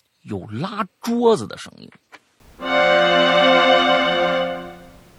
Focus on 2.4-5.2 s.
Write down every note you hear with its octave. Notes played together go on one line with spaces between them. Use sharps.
F3 C4 C5 D5 F5 F#5